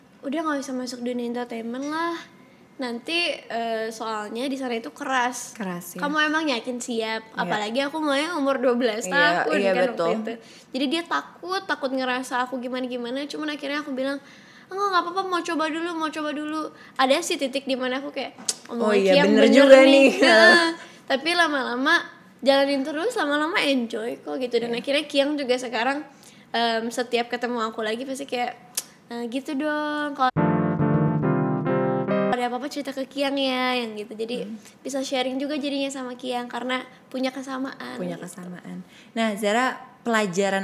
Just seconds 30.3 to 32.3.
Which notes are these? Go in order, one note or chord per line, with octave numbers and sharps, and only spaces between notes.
G2 D#3 F3 A3 D4
G2 D3 F3 A3 D4
D#3
D#3
C3 D#3 G3 C4 F4
C3 G3 C4 F4
G3 C4 G4 C5 D#5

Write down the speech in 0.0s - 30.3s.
udah nggak bisa masuk dunia entertainment lah. Nanti eh, soalnya di sana itu keras. keras ya Kamu emang yakin siap? Iya. Apalagi aku mulai umur 12 Iya, tahun iya, kan betul. waktu itu. Jadi dia takut, takut ngerasa aku gimana-gimana. Cuman akhirnya aku bilang, enggak nggak apa-apa mau coba dulu mau coba dulu ada sih titik di mana aku kayak Oh omongan iya, Kiang bener juga nih." Nah, tapi lama-lama jalanin terus lama-lama enjoy kok gitu dan akhirnya Kiang juga sekarang em, setiap ketemu aku lagi pasti kayak "Nah, gitu dong kalau